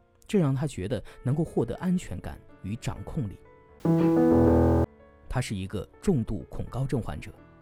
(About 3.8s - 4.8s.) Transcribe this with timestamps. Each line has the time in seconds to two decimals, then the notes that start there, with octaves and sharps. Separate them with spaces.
3.85 E3
4.01 E3
4.16 B3
4.31 E1
4.47 E1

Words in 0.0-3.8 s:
这让他觉得能够获得安全感与掌控力。